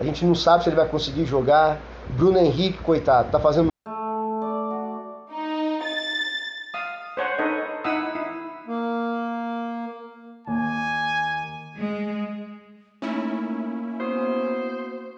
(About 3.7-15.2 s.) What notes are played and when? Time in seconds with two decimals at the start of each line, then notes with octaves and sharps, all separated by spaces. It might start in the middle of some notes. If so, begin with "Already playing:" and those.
3.86 A3
4.42 D5
4.71 F#4
5.32 D#4
5.83 A6
6.74 F5 D#6
7.17 C5 C#5 F#5
7.38 D#4 A4 B4 C#5 D#5
7.84 D#4 E4 F#5 D#6 E6
8.15 E4
8.67 A#3
10.47 D#2 G#5
11.77 G#3
13.02 A3 A#3 C#4 D#4 E4
14.00 B3 F#4 C5 D#6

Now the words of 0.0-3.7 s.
gente não sabe se ele vai conseguir jogar. Bruno Henrique, coitado, tá fazendo